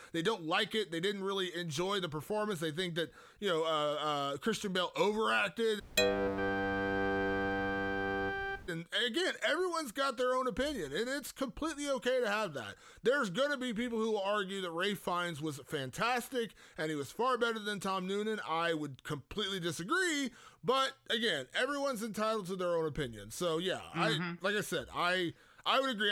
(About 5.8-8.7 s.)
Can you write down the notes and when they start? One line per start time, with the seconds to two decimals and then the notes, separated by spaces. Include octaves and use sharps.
5.97 G2 G3 B4 D#5 D#7
6.38 G4